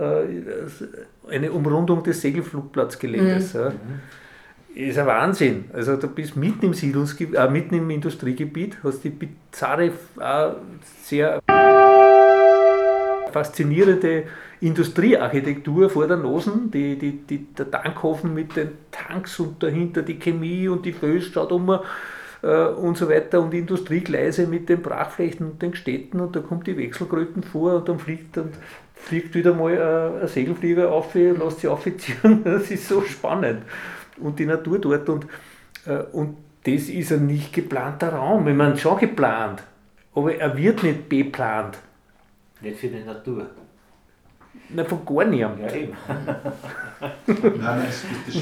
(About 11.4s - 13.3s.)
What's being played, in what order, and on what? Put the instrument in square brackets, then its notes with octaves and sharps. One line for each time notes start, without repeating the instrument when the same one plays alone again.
[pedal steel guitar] G4 [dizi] E5